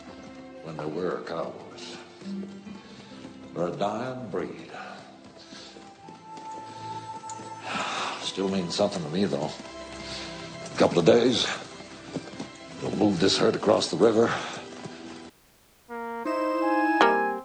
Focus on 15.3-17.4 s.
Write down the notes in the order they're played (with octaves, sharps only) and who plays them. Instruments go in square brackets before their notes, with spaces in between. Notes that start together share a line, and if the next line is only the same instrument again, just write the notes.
[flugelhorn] A#3
[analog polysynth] D#4 E4 E7 [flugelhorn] C5
[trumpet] G#5
[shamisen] G3 A#3 [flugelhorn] C4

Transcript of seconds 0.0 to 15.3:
when they were cowboys. They're a dying breed. Still means something to me, though. A couple of days, we'll move this herd across the river.